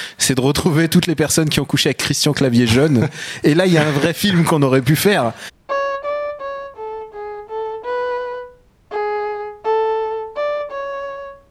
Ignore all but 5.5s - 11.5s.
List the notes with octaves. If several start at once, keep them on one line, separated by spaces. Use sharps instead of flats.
C#5
D5
C#5
A4
G#4
A4
B4
G#4
A4
D5
C#5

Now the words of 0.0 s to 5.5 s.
C'est de retrouver toutes les personnes qui ont couché avec Christian Clavier jeune. et là, il y a un vrai film qu'on aurait pu faire.